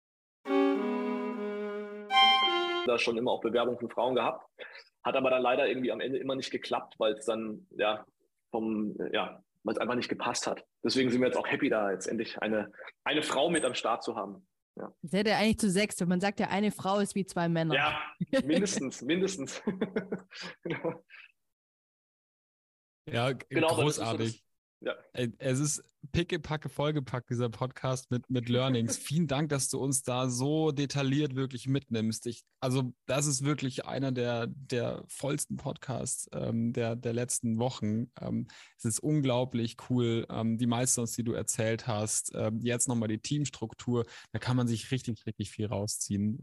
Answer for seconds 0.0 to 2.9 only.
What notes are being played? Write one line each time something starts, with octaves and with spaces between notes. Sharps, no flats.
C#4 G4
G#3 B3
G#3
G5 C6
F4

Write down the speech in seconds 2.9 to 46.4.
da schon immer auch Bewerbungen von Frauen gehabt, hat aber dann leider irgendwie am Ende immer nicht geklappt, weil es dann ja vom ja weil es einfach nicht gepasst hat. Deswegen sind wir jetzt auch happy, da jetzt endlich eine eine Frau mit am Start zu haben. Ja. Das hätte eigentlich zu sechs, wenn man sagt ja, eine Frau ist wie zwei Männer. Ja, mindestens, mindestens. Ja, genau, großartig. Ja. Es ist pickepacke vollgepackt, dieser Podcast mit, mit Learnings. Vielen Dank, dass du uns da so detailliert wirklich mitnimmst. Ich, also, das ist wirklich einer der, der vollsten Podcasts ähm, der, der letzten Wochen. Ähm, es ist unglaublich cool. Ähm, die Milestones, die du erzählt hast, ähm, jetzt nochmal die Teamstruktur, da kann man sich richtig, richtig viel rausziehen.